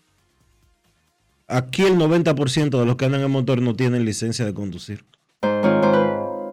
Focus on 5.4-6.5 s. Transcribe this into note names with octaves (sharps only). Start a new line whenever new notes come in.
G#2 C5
D#3 G#3 C4 F4 C#5
G#2 C5
B4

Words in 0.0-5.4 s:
Aquí el 90% de los que andan en motor no tienen licencia de conducir.